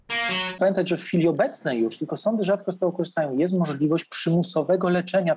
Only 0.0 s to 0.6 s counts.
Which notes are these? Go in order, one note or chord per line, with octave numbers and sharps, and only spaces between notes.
A#3
F#3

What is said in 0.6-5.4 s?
pamiętać, że w chwili obecnej już, tylko sądy rzadko z tego korzystają, jest możliwość przymusowego leczenia